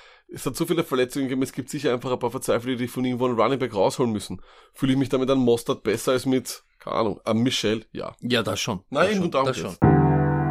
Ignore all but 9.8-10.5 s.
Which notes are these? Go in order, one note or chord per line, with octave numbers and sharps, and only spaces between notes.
E2 D3 G3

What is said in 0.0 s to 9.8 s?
es hat so viele Verletzungen gegeben, es gibt sicher einfach ein paar Verzweifelte, die von irgendwo einen Running Back rausholen müssen. Fühle ich mich damit an Mostert besser als mit, keine Ahnung, am Michel? Ja. Ja, das schon. Nein, das schon, darum das geht's, schon.